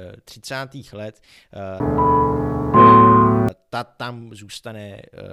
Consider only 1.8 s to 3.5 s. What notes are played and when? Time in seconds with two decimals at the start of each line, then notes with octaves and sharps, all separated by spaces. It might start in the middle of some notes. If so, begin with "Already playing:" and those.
Already playing: E1 D2 D3
1.98 B5
2.74 A2 F#3 B3 C6